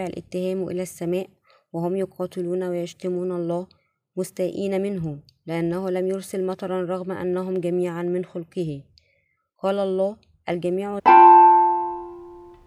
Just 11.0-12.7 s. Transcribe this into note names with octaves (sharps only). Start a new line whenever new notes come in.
F4 G5 A5 B5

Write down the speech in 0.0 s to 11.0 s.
الاتهام إلى السماء وهم يقاتلون ويشتمون الله مستائين منه لأنه لم يرسل مطرا رغم أنهم جميعا من خلقه. قال الله الجميع